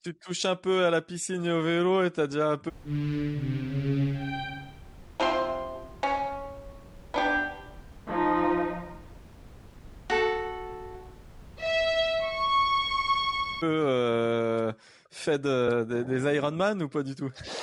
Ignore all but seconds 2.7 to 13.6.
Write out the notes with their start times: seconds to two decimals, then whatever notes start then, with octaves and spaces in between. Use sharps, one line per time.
2.83 D3
3.34 C3
3.64 C#3
4.12 G5
5.20 C3 F3 C4 C6
6.03 C#4
7.14 B3 D4 G4
8.08 F3 D#4
10.10 F#4 A4
11.59 E5
12.24 C#6